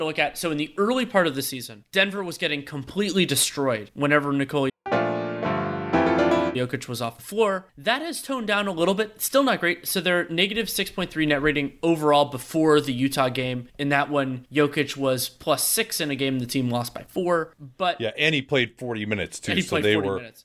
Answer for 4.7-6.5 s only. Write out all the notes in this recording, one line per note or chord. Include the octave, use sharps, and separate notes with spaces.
G4
A#2 F3 A3 D4 F4
G2 D3 F3 A3
F2 E3 A3 E4 G4
F4 A4
D4 F4
E4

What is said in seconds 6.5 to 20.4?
Jokic was off the floor. That has toned down a little bit. Still not great. So they're negative six point three net rating overall before the Utah game. In that one, Jokic was plus six in a game the team lost by four. But Yeah, and he played 40 minutes too. So they were minutes.